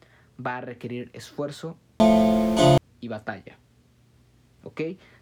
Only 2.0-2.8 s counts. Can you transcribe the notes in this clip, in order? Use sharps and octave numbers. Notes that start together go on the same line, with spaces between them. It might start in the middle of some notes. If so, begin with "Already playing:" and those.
Already playing: A2 F3 A3
C#3 F3 A3 D4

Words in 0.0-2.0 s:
va a requerir esfuerzo